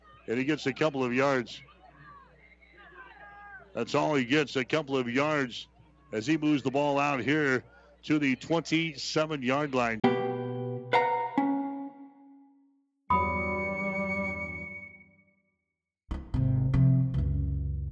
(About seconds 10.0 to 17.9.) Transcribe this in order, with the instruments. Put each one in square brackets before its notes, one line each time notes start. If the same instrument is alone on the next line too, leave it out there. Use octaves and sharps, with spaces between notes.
[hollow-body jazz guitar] B2 B3 G4
B4 F5 F#5 A#5
C#4
[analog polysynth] E2 G2 F#3 [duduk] G3 [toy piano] B5 D#6 [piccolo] C#7
[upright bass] D#4 F4
G#1 C3
C3 F3
C#2 F#2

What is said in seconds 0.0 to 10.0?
and he gets a couple of yards. That's all he gets, a couple of yards as he moves the ball out here to the 27 yard line.